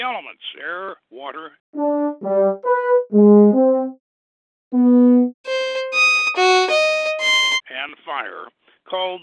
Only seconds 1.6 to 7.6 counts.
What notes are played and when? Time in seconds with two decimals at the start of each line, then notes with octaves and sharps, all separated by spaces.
1.76 D4
2.22 G3
2.65 B4
3.13 G#3
3.53 C4
4.73 B3
5.47 C5
5.94 D#6
6.36 F#4
6.71 D#5
7.21 C6